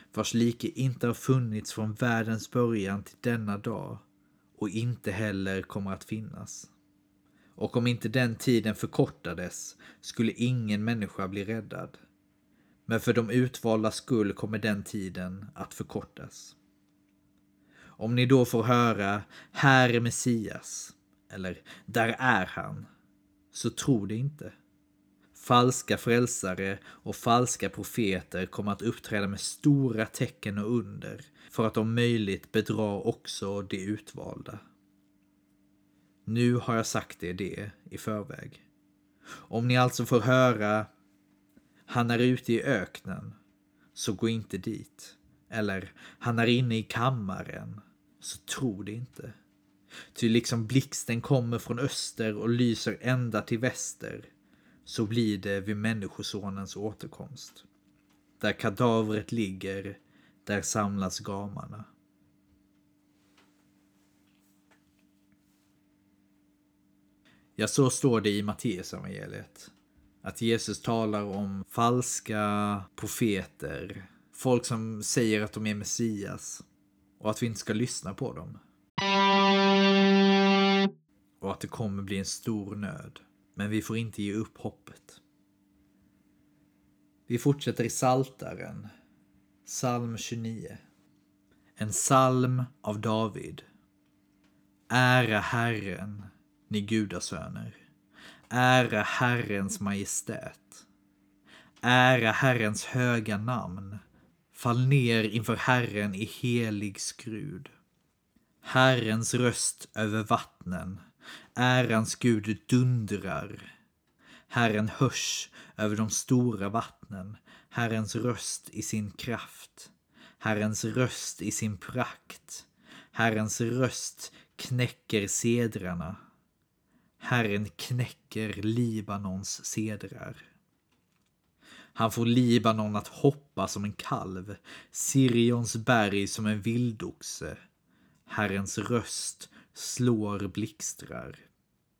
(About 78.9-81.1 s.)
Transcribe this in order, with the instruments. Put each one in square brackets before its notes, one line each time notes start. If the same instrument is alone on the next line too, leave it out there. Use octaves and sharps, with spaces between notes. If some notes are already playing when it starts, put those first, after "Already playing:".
[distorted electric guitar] G3 B5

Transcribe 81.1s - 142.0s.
Och att det kommer bli en stor nöd. Men vi får inte ge upp hoppet. Vi fortsätter i Saltaren, psalm 29. En psalm av David. Ära Herren, ni gudasöner. Ära Herrens majestät. Ära Herrens höga namn. Fall ner inför Herren i helig skrud. Herrens röst över vattnen. Ärans Gud dundrar. Herren hörs över de stora vattnen. Herrens röst i sin kraft. Herrens röst i sin prakt. Herrens röst knäcker sedrarna. Herren knäcker Libanons sedrar. Han får Libanon att hoppa som en kalv, Sirions berg som en vildoxe. Herrens röst slår blixtrar.